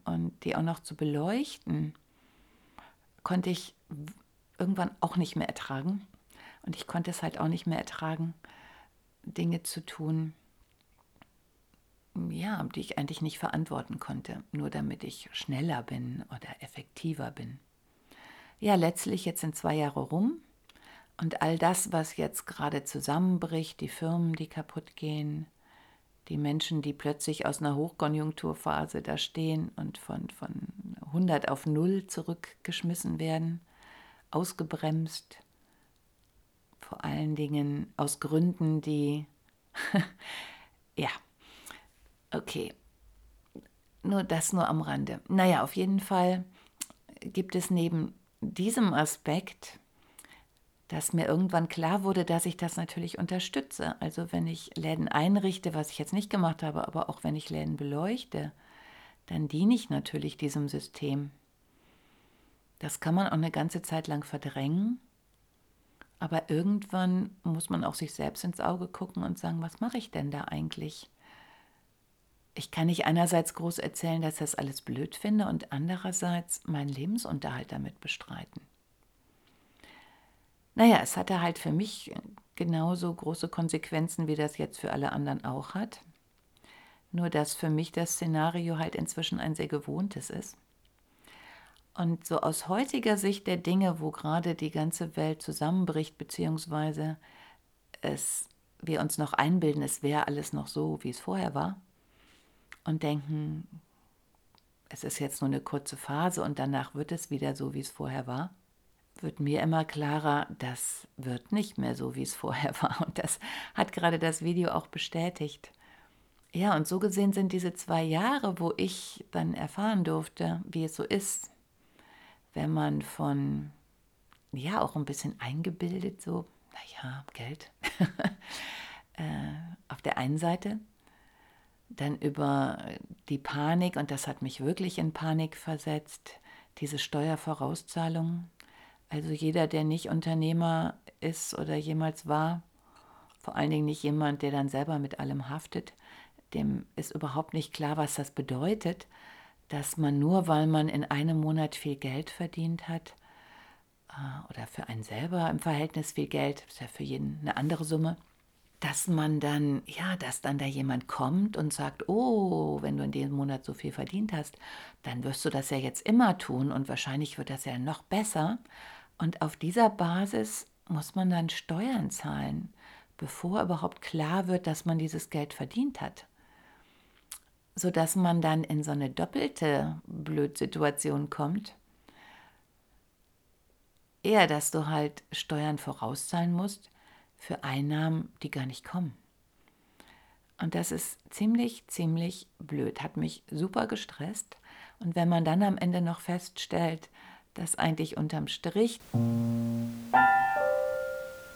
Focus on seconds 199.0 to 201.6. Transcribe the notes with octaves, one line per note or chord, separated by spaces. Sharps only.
A#2
G5 A5 B5 F6 A6
C5 D5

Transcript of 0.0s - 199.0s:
und die auch noch zu beleuchten, konnte ich irgendwann auch nicht mehr ertragen. Und ich konnte es halt auch nicht mehr ertragen, Dinge zu tun, ja, die ich eigentlich nicht verantworten konnte, nur damit ich schneller bin oder effektiver bin. Ja, letztlich jetzt sind zwei Jahre rum und all das, was jetzt gerade zusammenbricht, die Firmen, die kaputt gehen, die Menschen, die plötzlich aus einer Hochkonjunkturphase da stehen und von, von 100 auf 0 zurückgeschmissen werden, ausgebremst, vor allen Dingen aus Gründen, die, ja, okay, nur das nur am Rande. Naja, auf jeden Fall gibt es neben diesem Aspekt, dass mir irgendwann klar wurde, dass ich das natürlich unterstütze. Also wenn ich Läden einrichte, was ich jetzt nicht gemacht habe, aber auch wenn ich Läden beleuchte, dann diene ich natürlich diesem System. Das kann man auch eine ganze Zeit lang verdrängen, aber irgendwann muss man auch sich selbst ins Auge gucken und sagen, was mache ich denn da eigentlich? Ich kann nicht einerseits groß erzählen, dass ich das alles blöd finde und andererseits meinen Lebensunterhalt damit bestreiten. Naja, es hatte halt für mich genauso große Konsequenzen, wie das jetzt für alle anderen auch hat. Nur dass für mich das Szenario halt inzwischen ein sehr gewohntes ist. Und so aus heutiger Sicht der Dinge, wo gerade die ganze Welt zusammenbricht, beziehungsweise es, wir uns noch einbilden, es wäre alles noch so, wie es vorher war, und denken, es ist jetzt nur eine kurze Phase und danach wird es wieder so, wie es vorher war, wird mir immer klarer, das wird nicht mehr so, wie es vorher war. Und das hat gerade das Video auch bestätigt. Ja, und so gesehen sind diese zwei Jahre, wo ich dann erfahren durfte, wie es so ist, wenn man von, ja, auch ein bisschen eingebildet, so, naja, Geld, äh, auf der einen Seite, dann über die Panik, und das hat mich wirklich in Panik versetzt, diese Steuervorauszahlung. Also jeder, der nicht Unternehmer ist oder jemals war, vor allen Dingen nicht jemand, der dann selber mit allem haftet, dem ist überhaupt nicht klar, was das bedeutet, dass man nur, weil man in einem Monat viel Geld verdient hat, äh, oder für einen selber im Verhältnis viel Geld, ist ja für jeden eine andere Summe, dass man dann, ja, dass dann da jemand kommt und sagt, oh, wenn du in diesem Monat so viel verdient hast, dann wirst du das ja jetzt immer tun und wahrscheinlich wird das ja noch besser. Und auf dieser Basis muss man dann Steuern zahlen, bevor überhaupt klar wird, dass man dieses Geld verdient hat sodass man dann in so eine doppelte Blödsituation kommt. Eher, dass du halt Steuern vorauszahlen musst für Einnahmen, die gar nicht kommen. Und das ist ziemlich, ziemlich blöd, hat mich super gestresst. Und wenn man dann am Ende noch feststellt, dass eigentlich unterm Strich